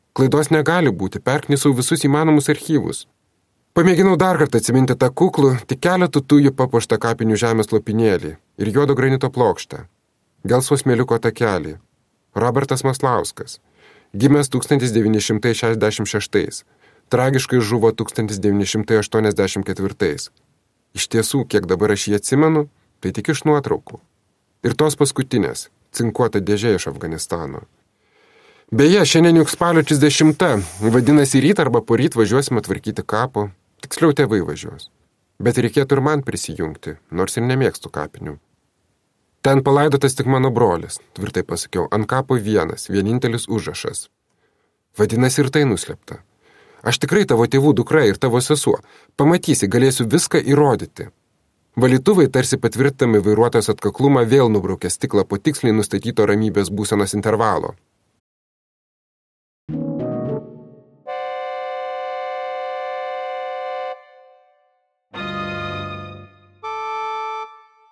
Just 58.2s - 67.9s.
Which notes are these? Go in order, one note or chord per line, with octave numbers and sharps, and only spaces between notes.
D#3 A#3 B3 C#4
E3
B2 F#4 D#5
G#3 A#3
C#3 B3 D#4 G4 A4
C5 D5 F#5
D2 G2 F4 D#5 D#6
A4 D6